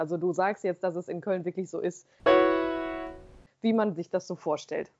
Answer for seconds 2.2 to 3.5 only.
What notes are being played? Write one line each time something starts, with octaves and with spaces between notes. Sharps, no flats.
E4 F#4 B4 C#5 E5 F#5